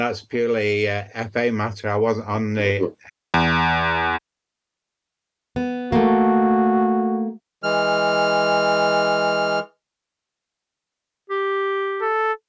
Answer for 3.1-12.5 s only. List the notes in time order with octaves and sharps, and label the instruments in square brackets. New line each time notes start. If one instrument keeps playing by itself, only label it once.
[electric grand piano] E2
[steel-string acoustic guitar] B3
[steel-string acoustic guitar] A3 A#3 [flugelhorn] F#4
[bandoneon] E3 G#3 F6
[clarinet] G4
[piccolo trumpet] A4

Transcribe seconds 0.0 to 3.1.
That's purely uh, FA matter. I wasn't on the